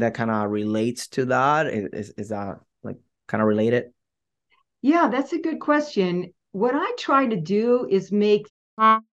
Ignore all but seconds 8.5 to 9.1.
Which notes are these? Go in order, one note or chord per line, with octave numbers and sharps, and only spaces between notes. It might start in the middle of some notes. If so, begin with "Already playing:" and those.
A3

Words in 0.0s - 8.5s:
that kind of relates to that? Is, is that like kind of related? Yeah, that's a good question. What I try to do is make